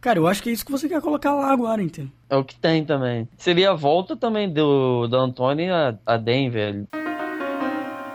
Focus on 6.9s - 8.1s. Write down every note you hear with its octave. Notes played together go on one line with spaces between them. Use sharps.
D#4
F4
D#4 F#4
C#4 F4
C4 D#4